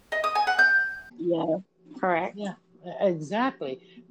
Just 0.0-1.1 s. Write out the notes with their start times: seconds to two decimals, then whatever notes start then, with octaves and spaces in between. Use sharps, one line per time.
0.12 D#5
0.24 D#6
0.35 G#5
0.47 F#5
0.59 G6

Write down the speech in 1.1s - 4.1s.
Yeah, correct. Yeah, exactly.